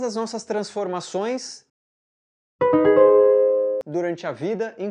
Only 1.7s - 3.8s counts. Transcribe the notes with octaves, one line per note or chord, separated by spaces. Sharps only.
B4
D#4
G#4
C5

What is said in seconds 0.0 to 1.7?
as nossas transformações